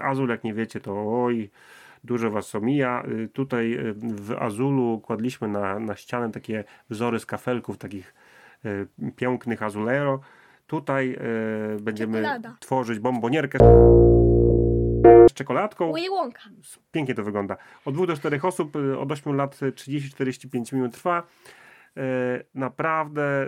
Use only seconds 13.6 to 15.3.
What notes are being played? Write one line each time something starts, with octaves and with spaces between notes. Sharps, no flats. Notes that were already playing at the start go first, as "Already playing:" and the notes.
Already playing: A#1 A#2 F4 A#4
F4 A#4